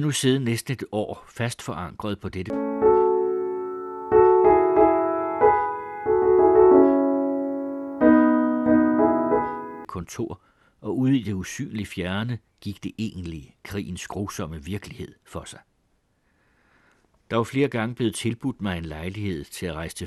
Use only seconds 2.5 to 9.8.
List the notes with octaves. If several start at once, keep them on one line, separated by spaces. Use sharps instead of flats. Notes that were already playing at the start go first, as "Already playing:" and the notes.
Already playing: A3 C#4
F#4 A4
F#4 A4
E4 G#4
E4 G#4
G#4 B4
F#4 A4
F#4 A4
E4 G#4
F#4 A4
C#4 E4
B3 D#4
B3 D#4
E4 G#4
G#4 B4